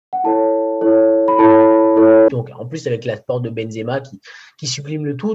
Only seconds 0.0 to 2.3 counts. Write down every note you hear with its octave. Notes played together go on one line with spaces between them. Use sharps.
F#5
E4 A4 C#5 A5
E4 A4 C#5
B5
E4 A4 C#5 A5
E4 A4 C#5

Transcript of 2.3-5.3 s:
Donc en plus avec la sport de Benzema qui qui sublime le tout.